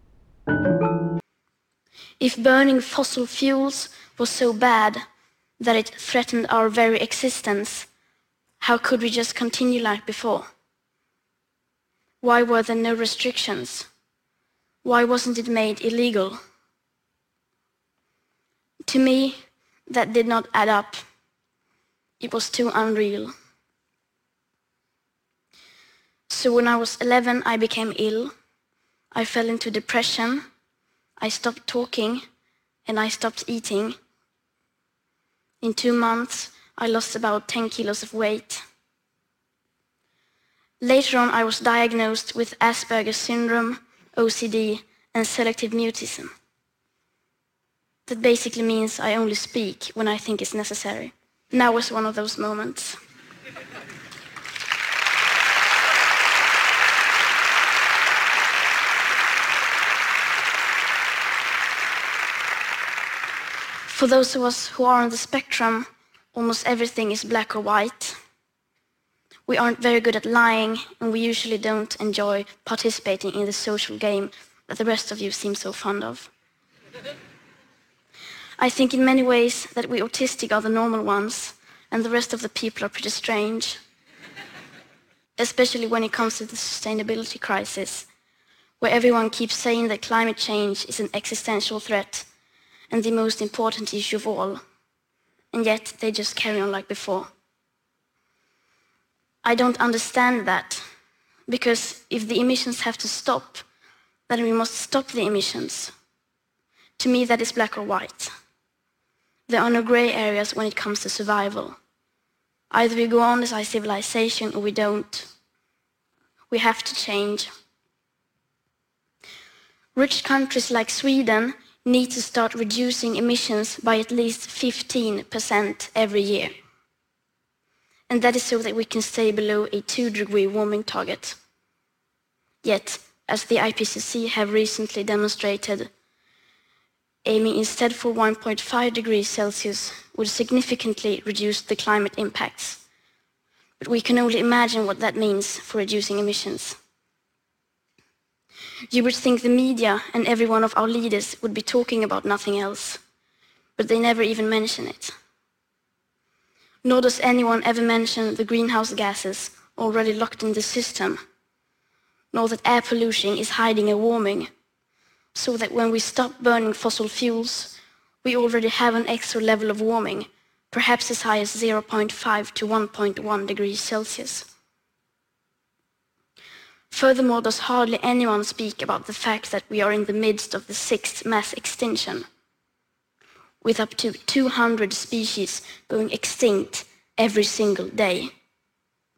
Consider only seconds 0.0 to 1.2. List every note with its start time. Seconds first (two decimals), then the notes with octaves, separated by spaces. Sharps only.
0.47 F1 A2 D4 F#6
0.65 E3 F3 C#5
0.81 A4 A5 E6